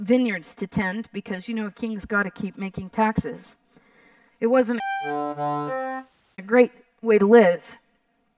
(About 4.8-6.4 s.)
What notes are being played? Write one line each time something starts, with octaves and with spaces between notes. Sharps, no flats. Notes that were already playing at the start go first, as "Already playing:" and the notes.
Already playing: G5
D3
D3
C4